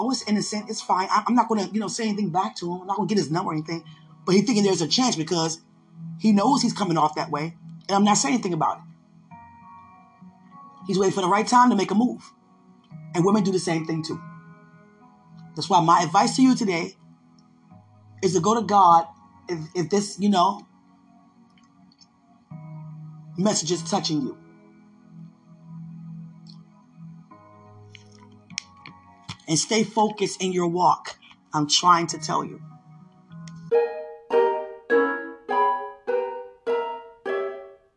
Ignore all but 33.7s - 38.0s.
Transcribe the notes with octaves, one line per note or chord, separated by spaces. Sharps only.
A#4 D#5 G#5
G4 A#4 D#5 A#5
C#4 E4 A#4 C#5
G#4 C#5 G5 B5
G4 B4 G5 A#5
A#4 E5 A#5
G4 C#5 E5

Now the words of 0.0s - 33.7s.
Oh, it's innocent. It's fine. I, am not going to, you know, say anything back to him. I'm not going to get his number or anything. But he's thinking there's a chance because he knows he's coming off that way. And I'm not saying anything about it. He's waiting for the right time to make a move. And women do the same thing too. That's why my advice to you today is to go to God if, if this, you know, message is touching you. And stay focused in your walk. I'm trying to tell you.